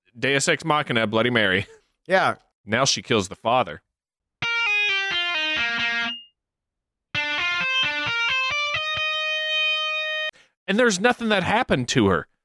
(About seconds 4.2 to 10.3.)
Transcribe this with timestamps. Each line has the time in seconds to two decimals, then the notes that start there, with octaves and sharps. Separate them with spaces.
4.43 A#4
4.66 G#4
4.89 G4
5.11 F4
5.34 D#4
5.57 A#3
5.79 A#3
7.15 D4
7.38 F4
7.61 C5
7.83 D4
8.06 A#4
8.28 C5
8.51 D5
8.74 D#5
8.97 D#5